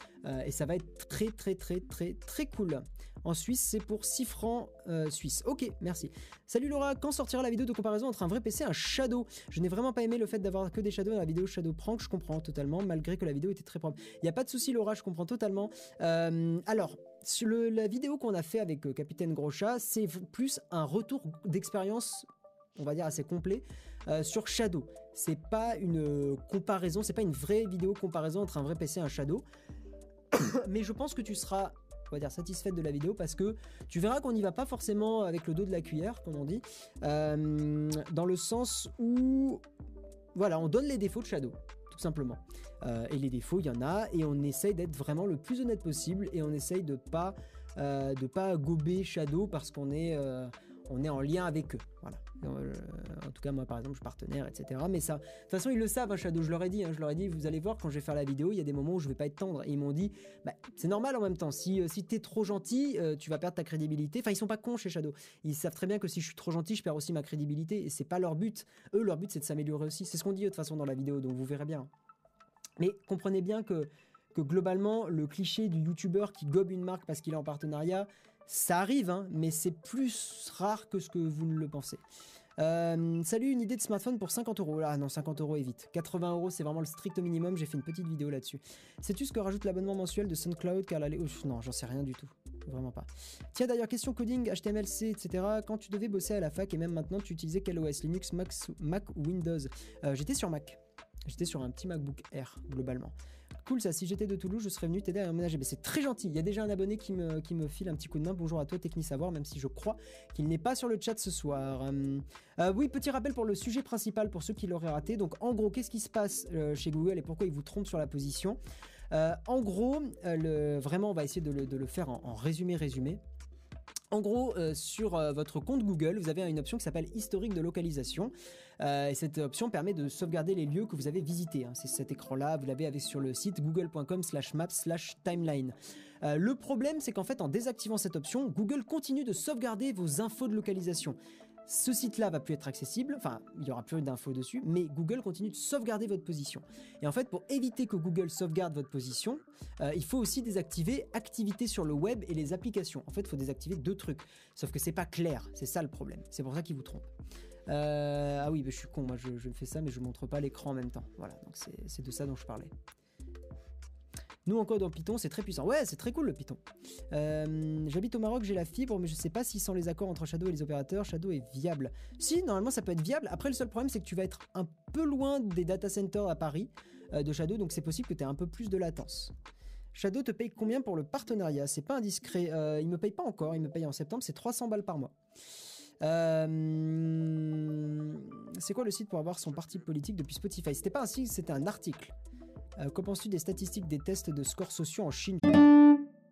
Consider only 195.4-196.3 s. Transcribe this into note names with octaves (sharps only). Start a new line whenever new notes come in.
D4
D#5
D4